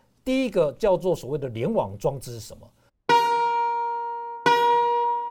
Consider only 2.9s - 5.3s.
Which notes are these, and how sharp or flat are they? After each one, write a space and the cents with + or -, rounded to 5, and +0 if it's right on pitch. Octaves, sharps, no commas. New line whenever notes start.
A#4 +15
A#4 +35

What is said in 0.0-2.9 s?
第一个叫做所谓的联网装置是什么？